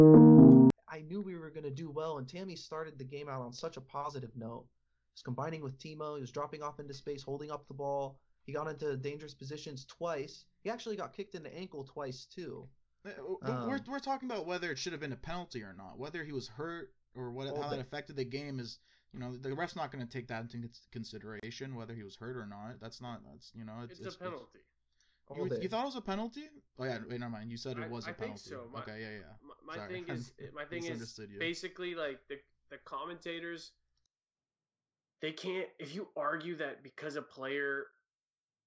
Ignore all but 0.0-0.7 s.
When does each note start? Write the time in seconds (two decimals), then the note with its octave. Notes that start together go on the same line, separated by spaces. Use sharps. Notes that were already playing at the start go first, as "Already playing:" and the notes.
Already playing: D#3
0.14 A#3
0.37 C3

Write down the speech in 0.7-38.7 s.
I- knew we were gonna do well, and Tammy started the game out on such a positive note. He was combining with Timo. He was dropping off into space, holding up the ball. He got into dangerous positions twice. He actually got kicked in the ankle twice too. Uh, we're, Um, we're talking about whether it should have been a penalty or not. Whether he was hurt or what Well, how that affected the game is, you know, the ref's not going to take that into consideration. Whether he was hurt or not, that's not that's you know it's, It's, a penalty. You, you thought it was a penalty? Oh yeah, wait, never mind. You said it I- was a I think penalty. so. My- okay, yeah, yeah. My, my thing is, my thing is you. basically like the the commentators. They can't if you argue that because a player